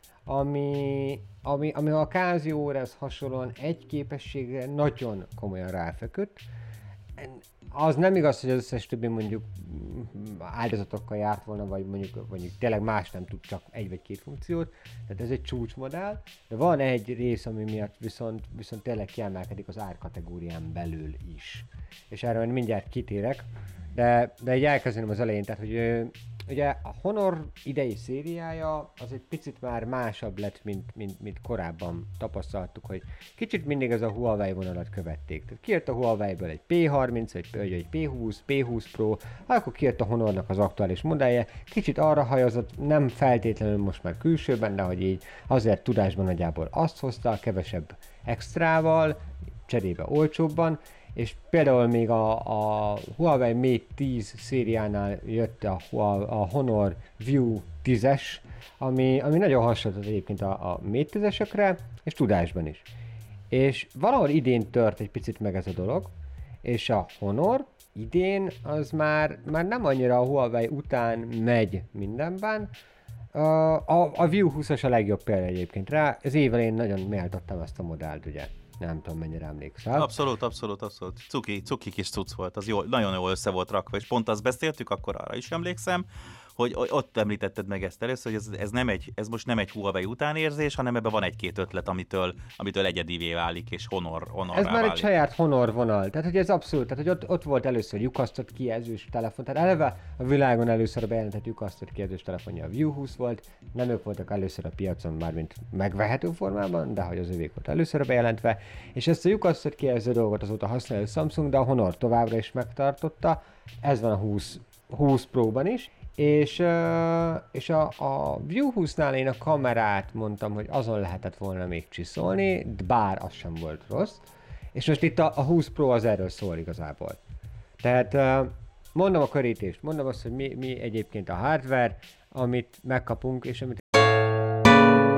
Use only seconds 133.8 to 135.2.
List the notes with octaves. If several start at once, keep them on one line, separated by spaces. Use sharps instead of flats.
A2 C#5 F5
C#3 A#3 B4 D5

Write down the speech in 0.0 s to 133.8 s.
ami, ami, ami a Casio-hez hasonlóan egy képességre nagyon komolyan ráfeküdt. Az nem igaz, hogy az összes többi mondjuk áldozatokkal járt volna, vagy mondjuk, mondjuk tényleg más nem tud, csak egy vagy két funkciót. Tehát ez egy csúcsmodell, de van egy rész, ami miatt viszont, viszont tényleg kiemelkedik az árkategórián belül is. És erről mindjárt kitérek, de, de egy elkezdem az elején, tehát hogy Ugye a Honor idei szériája az egy picit már másabb lett, mint, mint, mint korábban tapasztaltuk, hogy kicsit mindig ez a Huawei vonalat követték. Tehát kijött a Huawei-ből egy P30, egy, egy P20, P20 Pro, akkor kijött a Honornak az aktuális modellje, kicsit arra hajazott, nem feltétlenül most már külsőben, de hogy így azért tudásban nagyjából azt hozta, kevesebb extrával, cserébe olcsóbban, és például még a, a Huawei Mate 10 szériánál jött a, a Honor View 10-es, ami, ami nagyon hasonlított egyébként a, a Mate 10-esekre, és tudásban is. És valahol idén tört egy picit meg ez a dolog, és a Honor idén az már, már nem annyira a Huawei után megy mindenben, a, a, View 20-as a legjobb példa egyébként rá, az évelén nagyon méltattam ezt a modellt, ugye. Nem tudom, mennyire emlékszel. Abszolút, abszolút, abszolút. Cuki, cuki kis cucc volt, az jó, nagyon jól össze volt rakva, és pont azt beszéltük, akkor arra is emlékszem, hogy ott említetted meg ezt először, hogy ez, ez, nem egy, ez most nem egy Huawei utánérzés, hanem ebben van egy-két ötlet, amitől, amitől egyedivé válik, és honor, honor Ez már válik. egy saját honor vonal. Tehát, hogy ez abszolút, tehát, hogy ott, ott volt először lyukasztott kijelzős telefon. Tehát eleve a világon először bejelentett lyukasztott kijelzős telefonja a View 20 volt. Nem ők voltak először a piacon, mármint megvehető formában, de hogy az övék volt először bejelentve. És ezt a lyukasztott kijelző dolgot azóta használja a Samsung, de a Honor továbbra is megtartotta. Ez van a 20 20 Pro-ban is, és, és a, a View 20-nál én a kamerát mondtam, hogy azon lehetett volna még csiszolni, bár az sem volt rossz. És most itt a, a 20 Pro az erről szól igazából. Tehát mondom a körítést, mondom azt, hogy mi, mi egyébként a hardware, amit megkapunk, és amit